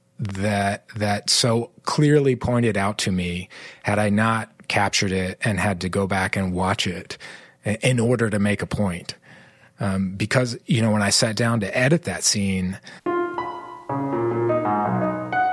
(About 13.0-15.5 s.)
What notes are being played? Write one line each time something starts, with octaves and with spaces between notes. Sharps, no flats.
F4
B5
C#3
A#2
A#2
D#4
G#2
B1
D#4
F#5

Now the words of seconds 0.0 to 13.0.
that that so clearly pointed out to me had I not captured it and had to go back and watch it in order to make a point. Um, because you know when I sat down to edit that scene,